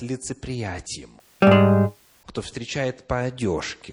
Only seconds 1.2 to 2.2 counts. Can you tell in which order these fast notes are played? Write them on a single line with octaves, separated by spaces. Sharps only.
G3 G#2 G#3